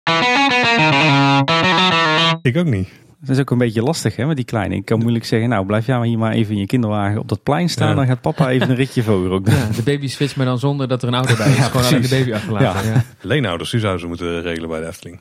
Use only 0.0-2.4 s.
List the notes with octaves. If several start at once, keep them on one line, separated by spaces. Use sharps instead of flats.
E3
B3
C#4
B3
A#3
D#3
C#3
D#3
C#3
E3
F#3
E3
F#3
E3
D#3
E3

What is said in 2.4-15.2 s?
Ik ook niet. Dat is ook een beetje lastig hè, met die kleine. Ik kan moeilijk zeggen, nou blijf jij maar hier maar even in je kinderwagen op dat plein staan. Dan gaat papa even een ritje Vogelrok doen. Ja, de baby switch, maar dan zonder dat er een auto bij is. gewoon alleen de baby achterlaten. Ja. Leenouders, die zouden ze moeten regelen bij de Efteling.